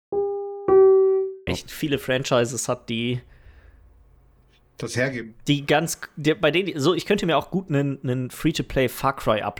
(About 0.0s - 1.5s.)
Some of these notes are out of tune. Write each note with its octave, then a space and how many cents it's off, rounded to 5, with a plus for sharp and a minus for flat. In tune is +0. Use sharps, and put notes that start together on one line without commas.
G4 +40
G4 -40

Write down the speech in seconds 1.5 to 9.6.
echt viele Franchises hat, die, Das hergeben. die ganz, die, bei denen, so, ich könnte mir auch gut einen, einen Free-to-Play Far Cry,